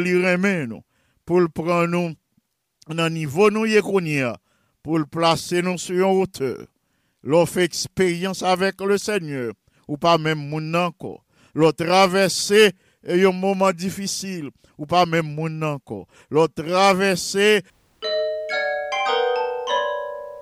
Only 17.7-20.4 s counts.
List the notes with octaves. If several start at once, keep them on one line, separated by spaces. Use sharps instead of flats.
A4 D#5
D5 F#5 F6 G#6 C#7
G5 C6 C7
A#4 B4 F#5 A#5 D#6 G6
A5
C#5 D5 B5 C6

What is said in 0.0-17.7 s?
lui remet pour le prendre nous dans le niveau nous y connaît, pour le placer nous sur une hauteur. Fait expérience avec le Seigneur, ou pas même mon encore. L'on traverser un moment difficile, ou pas même mon encore. L'on traverser